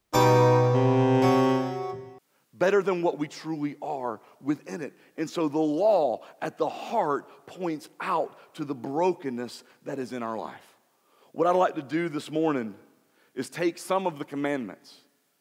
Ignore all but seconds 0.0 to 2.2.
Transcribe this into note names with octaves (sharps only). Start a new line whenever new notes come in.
B2 G3 D#4 D6
C3
F#3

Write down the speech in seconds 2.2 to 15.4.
better than what we truly are within it. And so the law at the heart points out to the brokenness that is in our life. What I'd like to do this morning is take some of the commandments